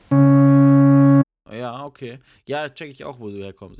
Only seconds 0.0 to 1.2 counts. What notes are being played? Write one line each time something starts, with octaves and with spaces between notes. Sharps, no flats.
C#3 C#4